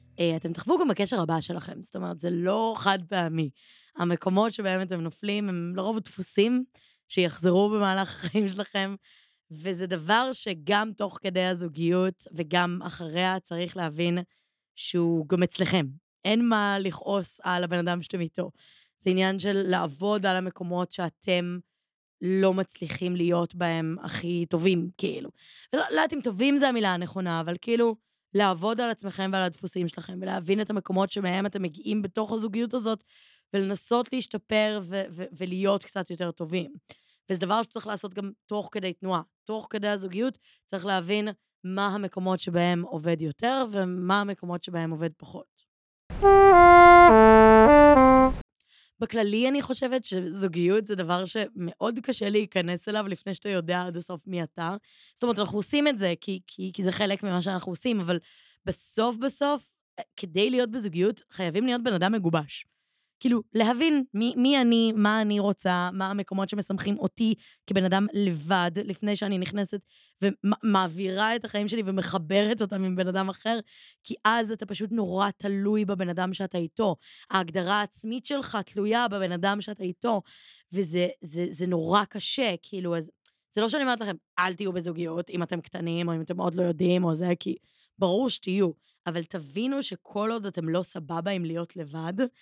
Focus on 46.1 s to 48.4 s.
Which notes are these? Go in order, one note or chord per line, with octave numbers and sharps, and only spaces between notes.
G4
F4
A3
D4
C4